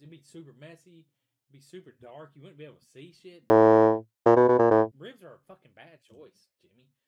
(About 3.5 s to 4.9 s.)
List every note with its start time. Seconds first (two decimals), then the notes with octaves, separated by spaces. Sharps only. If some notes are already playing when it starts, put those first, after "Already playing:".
Already playing: A2
4.26 A#2
4.36 B2
4.49 B2
4.59 A#2
4.71 A2